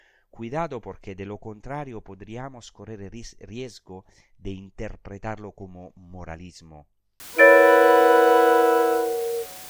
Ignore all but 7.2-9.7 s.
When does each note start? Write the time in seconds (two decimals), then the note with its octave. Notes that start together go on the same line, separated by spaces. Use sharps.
7.39 E4 A#4 B4 C#5 F#5 A6 D7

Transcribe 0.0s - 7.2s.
Cuidado porque de lo contrario podríamos correr riesgo de interpretarlo como moralismo.